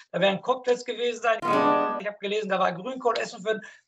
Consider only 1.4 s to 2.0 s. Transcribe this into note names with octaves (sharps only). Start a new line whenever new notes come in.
G3 G#3 B3 D4 F4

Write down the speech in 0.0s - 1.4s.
Da werden Cocktails gewesen sein.